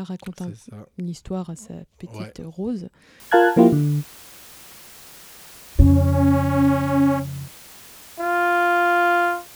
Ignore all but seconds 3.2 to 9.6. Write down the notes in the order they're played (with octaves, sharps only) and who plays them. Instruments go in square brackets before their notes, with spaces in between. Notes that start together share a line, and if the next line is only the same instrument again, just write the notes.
[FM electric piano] F4 A#4 F5 A5 F#6 G#6
F3 A#3 E4 F4 G4
D3
[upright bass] F2 C#3 [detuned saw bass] C#4
[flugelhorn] F4